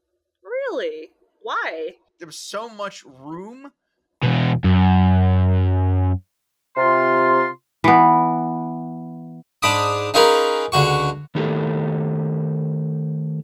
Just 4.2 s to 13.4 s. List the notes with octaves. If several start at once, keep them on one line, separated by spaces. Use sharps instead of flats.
E2 B2
F#2
C3 F4 C6
E3 B3
G#2 D4 B5 D6 D#6
C#4 D#4 F4 G#4 A#4 B4
C#2 D3 F#4 C#6
D#3 A3 D#4 G4 A4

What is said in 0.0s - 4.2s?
really? Why? There was so much room